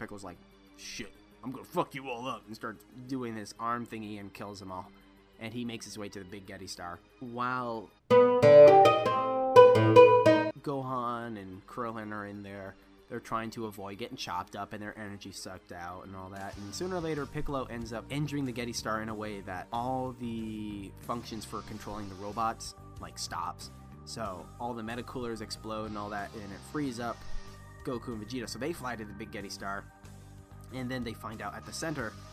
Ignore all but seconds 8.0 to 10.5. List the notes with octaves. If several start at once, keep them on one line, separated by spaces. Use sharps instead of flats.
B3
D3
G4
D#5
C4
B4
A2
B4
D#4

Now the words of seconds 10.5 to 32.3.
Gohan and Krillin are in there, they're trying to avoid getting chopped up and their energy sucked out and all that. And sooner or later, Piccolo ends up injuring the Getty Star in a way that all the functions for controlling the robots like stops. So all the meta coolers explode and all that, and it frees up Goku and Vegeta. So they fly to the Big Getty Star, and then they find out at the center